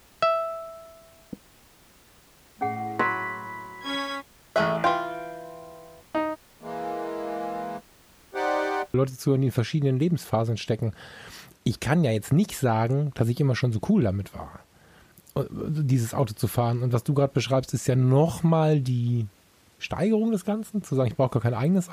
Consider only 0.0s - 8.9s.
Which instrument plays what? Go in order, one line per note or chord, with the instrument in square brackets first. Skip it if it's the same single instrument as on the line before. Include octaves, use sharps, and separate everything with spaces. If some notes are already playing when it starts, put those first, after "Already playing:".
[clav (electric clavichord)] E5
[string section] A2 [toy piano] C#4 G#4 F#5
[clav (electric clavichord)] F#3 [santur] B5 [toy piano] C6
[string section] C#4 G#6 B6
[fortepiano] A1 F#6 [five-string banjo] A3 G#4 E5
[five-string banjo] E3 F4 [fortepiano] G5 C6
[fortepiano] D#4
[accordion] E3 G#3 A#3
D#4 G4 C5 D5 F#5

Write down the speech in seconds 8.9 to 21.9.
Leute zuhören, die in verschiedenen Lebensphasen stecken ich kann ja jetzt nicht sagen, dass ich immer schon so cool damit war, äh, dieses Auto zu fahren. Und was du gerade beschreibst, ist ja nochmal die Steigerung des Ganzen, zu sagen, ich brauche gar kein eigenes